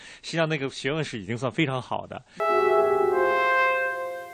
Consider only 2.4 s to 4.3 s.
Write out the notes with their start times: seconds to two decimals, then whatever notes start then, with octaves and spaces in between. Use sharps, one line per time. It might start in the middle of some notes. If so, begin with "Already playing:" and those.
Already playing: G#4 E5
2.50 F#4
2.57 G4
2.65 G#4
2.77 G#4
2.88 G4
3.00 F#4
3.12 F4 C5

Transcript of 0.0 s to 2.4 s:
实际上那个学问是已经算非常好的。